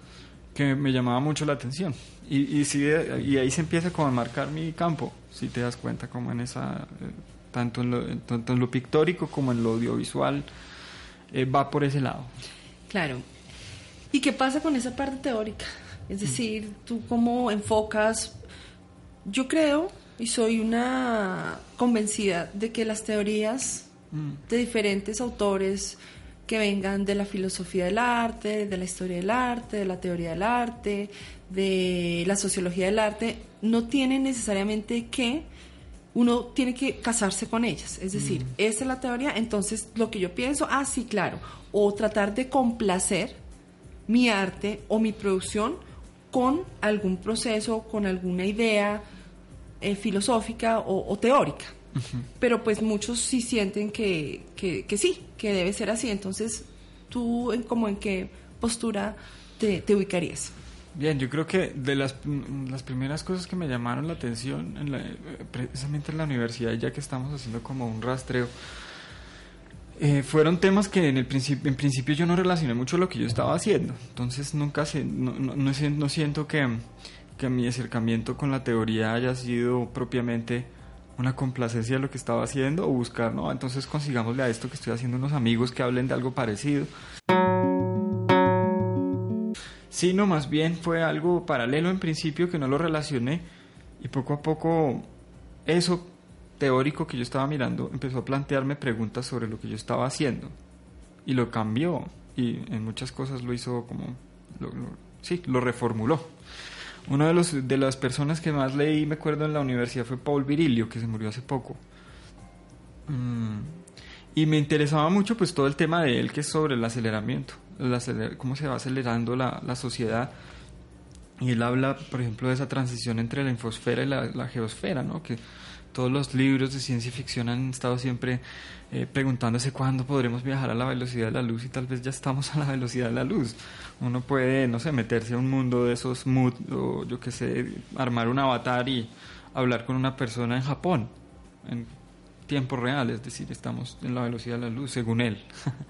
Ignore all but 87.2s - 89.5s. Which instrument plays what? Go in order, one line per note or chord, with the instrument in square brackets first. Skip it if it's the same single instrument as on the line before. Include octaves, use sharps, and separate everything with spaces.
[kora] F#3 [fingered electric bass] G#3
[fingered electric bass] A2
C#4
A2
G#3
A2
[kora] F#3 [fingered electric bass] C#4
[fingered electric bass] A2
G#3
A2
C#4
A2
A3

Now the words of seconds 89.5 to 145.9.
sino más bien fue algo paralelo en principio que no lo relacioné y poco a poco eso teórico que yo estaba mirando empezó a plantearme preguntas sobre lo que yo estaba haciendo y lo cambió y en muchas cosas lo hizo como sí lo reformuló. Uno de los de las personas que más leí me acuerdo en la universidad fue Paul Virilio que se murió hace poco. Mm, y me interesaba mucho pues todo el tema de él que es sobre el aceleramiento, el aceler- cómo se va acelerando la, la sociedad. Y él habla, por ejemplo, de esa transición entre la infosfera y la, la geosfera, ¿no? Que todos los libros de ciencia ficción han estado siempre eh, preguntándose cuándo podremos viajar a la velocidad de la luz y tal vez ya estamos a la velocidad de la luz. Uno puede, no sé, meterse a un mundo de esos mood o yo qué sé, armar un avatar y hablar con una persona en Japón en tiempo real, es decir, estamos en la velocidad de la luz, según él.